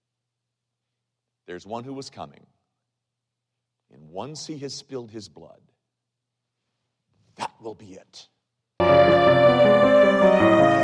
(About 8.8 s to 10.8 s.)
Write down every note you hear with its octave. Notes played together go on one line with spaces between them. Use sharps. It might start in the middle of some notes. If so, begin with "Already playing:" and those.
Already playing: F#2 F3 D5
C#3
F3
C3
B3 D5
G#3
C4
G3
F#3 D#5
A2
C#3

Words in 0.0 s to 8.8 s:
There's one who was coming. And once he has spilled his blood, that will be it